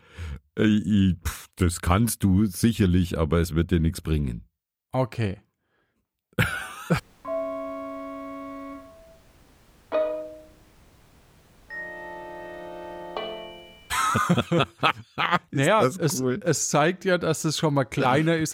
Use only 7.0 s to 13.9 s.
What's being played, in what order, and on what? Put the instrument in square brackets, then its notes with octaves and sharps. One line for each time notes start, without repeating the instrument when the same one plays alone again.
[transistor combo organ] C#4 [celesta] E5 C6
[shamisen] D#4 B4 D#5
[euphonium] F3 [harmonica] D4 D#4 A4 [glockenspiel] A#6
[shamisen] A3 [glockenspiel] D7 F#7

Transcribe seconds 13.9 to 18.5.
naja, es, cool? es zeigt ja, dass es schon mal kleiner ist